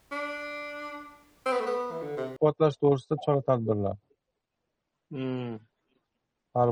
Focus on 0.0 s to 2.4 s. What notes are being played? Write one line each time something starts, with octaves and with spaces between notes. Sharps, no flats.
D4
C4
B3
A3
B3
E3
D3
C3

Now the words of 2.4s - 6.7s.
quvvatlash to'g'risida chora tadbirlar har